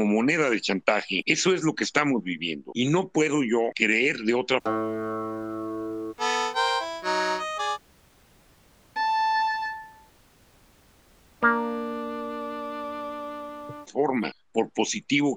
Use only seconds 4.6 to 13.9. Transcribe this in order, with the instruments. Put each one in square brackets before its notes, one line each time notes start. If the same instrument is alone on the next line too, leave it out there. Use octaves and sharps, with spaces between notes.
[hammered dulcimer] A2
[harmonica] B3 A4
A#4 C5 G5
E4
F#3 D#4
D#5
G#4 D5
[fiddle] A5
[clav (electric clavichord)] A#3 [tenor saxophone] D4